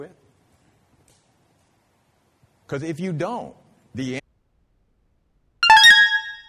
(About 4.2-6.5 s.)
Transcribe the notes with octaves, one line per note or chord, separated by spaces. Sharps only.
F6
A5
G#6
A#6
G#6